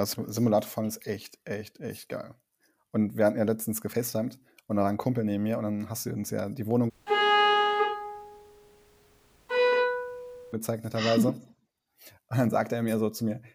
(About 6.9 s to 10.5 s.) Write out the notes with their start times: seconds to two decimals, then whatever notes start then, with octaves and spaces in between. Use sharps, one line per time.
7.09 G#4
9.51 B4